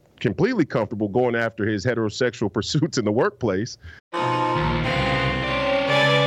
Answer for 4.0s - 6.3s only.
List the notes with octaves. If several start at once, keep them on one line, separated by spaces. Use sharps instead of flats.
B2 F3 D#4
A#1 D#2
C2 C#3 B3 C4 F5
C#4 C#5 D5
C#2 C#3 A4 B4 D5 G#5